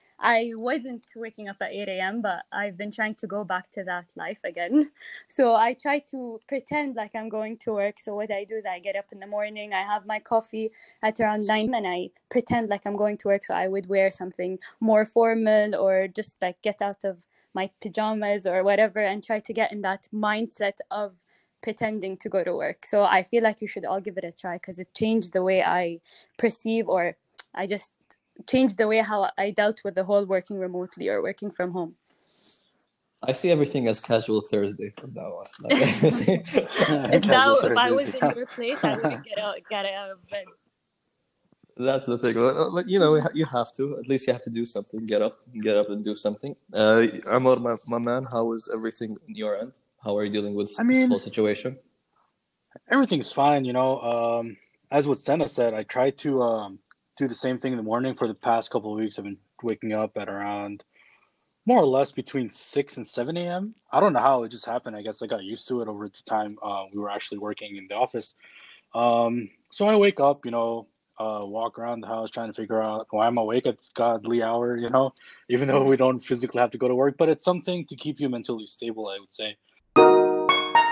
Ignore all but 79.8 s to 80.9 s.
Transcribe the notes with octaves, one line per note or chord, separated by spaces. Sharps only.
D#4 F#4 A#4 D#6
C#6
A#5